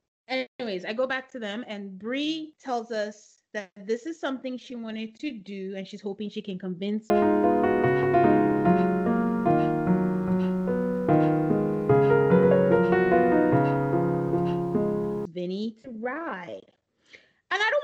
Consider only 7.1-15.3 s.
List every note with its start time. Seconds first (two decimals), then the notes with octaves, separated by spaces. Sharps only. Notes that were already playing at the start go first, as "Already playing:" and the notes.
Already playing: G#3 F4
7.22 D#4
7.43 B3 F4
7.63 F#4
7.84 C#3 F#4
8.03 F#4
8.14 F4
8.24 G#3 D#4
8.65 F#3 F4
9.06 A#3
9.46 D#3 F4
9.87 F#3
10.27 F#3
10.67 B3
11.08 D#3 F4
11.50 G#3
11.89 C#3 G#4
12.10 A#4
12.30 F#3 B4
12.43 B4
12.51 C#5
12.71 F3 A#4
12.92 F#4
13.12 B3 F4
13.32 D#4
13.52 C#3
13.93 F3
14.33 F3
14.75 G#3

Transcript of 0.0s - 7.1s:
anyways, I go back to them, and Brie tells us that this is something she wanted to do, and she's hoping she can convince